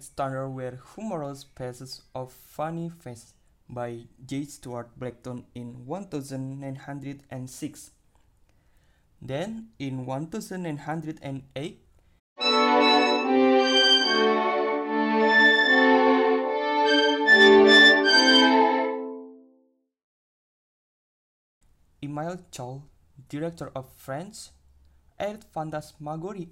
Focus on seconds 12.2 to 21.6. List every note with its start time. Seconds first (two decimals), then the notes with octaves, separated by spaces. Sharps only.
12.40 B3 D4 F#4 A4 E6
12.81 E6
13.21 C4 G4
13.62 G6
14.02 A3 D4 F#4 A4
14.83 A3 D4 A4
15.24 A6
15.64 C4 F#4 A4
16.46 D4 A4
16.86 G6
17.27 A3 D4 G4 A6
17.67 A6
18.07 C4 E4 A4 G6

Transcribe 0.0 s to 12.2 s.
standard were humorous pieces of funny face by J. Stuart Blackton in 1906. Then, in 1908,